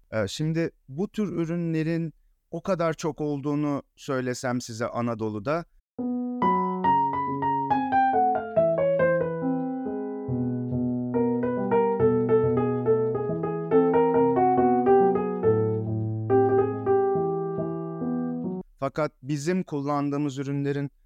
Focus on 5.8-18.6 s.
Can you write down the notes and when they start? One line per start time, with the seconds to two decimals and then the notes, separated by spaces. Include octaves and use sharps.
5.98 B3
6.42 F#3 B5
6.84 C#3 A#5
7.13 B5
7.27 C#3
7.42 A#5
7.70 C4 G#5
7.92 G5
8.13 A3 F#5
8.35 F5
8.56 E3 E5
8.78 C#5
8.99 E3 C5
9.21 B4
9.42 C4
9.85 G#3
10.28 B2
10.71 B2
11.14 B3 A#4
11.43 B4
11.57 G3
11.71 A#4
11.99 B2 A4
12.29 A4
12.43 B2
12.57 G#4
12.85 A3 A4
13.15 G#4
13.29 E3
13.43 G#4
13.71 C4 A4
13.94 A#4
14.14 C3 A#4
14.36 F#4
14.57 B3 F#4
14.86 G4
15.00 F#3
15.15 G#4
15.43 A2 A4
15.86 A2
16.30 C4 G4
16.49 G4
16.58 G#4
16.72 G#3
16.86 G4
17.15 E3
17.58 E3
18.01 B3
18.44 F#3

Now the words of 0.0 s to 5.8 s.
Ee, şimdi bu tür ürünlerin o kadar çok olduğunu söylesem size Anadolu'da